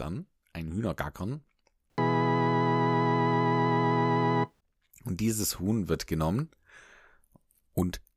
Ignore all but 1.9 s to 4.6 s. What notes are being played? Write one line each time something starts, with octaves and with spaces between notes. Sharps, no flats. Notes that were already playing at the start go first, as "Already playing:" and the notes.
B2 E3 G#4 B5